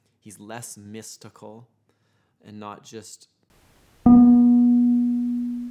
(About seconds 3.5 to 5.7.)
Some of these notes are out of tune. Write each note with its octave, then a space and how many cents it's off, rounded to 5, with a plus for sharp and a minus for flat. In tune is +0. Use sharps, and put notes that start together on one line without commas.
B3 -35